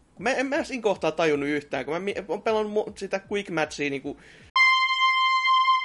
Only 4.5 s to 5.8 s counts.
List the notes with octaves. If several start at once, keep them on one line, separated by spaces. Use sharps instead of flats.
C6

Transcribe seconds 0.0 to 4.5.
Mä en mä siinä kohtaa tajunnut yhtään, kun mä oon pelannut sitä quick matchia niin kuin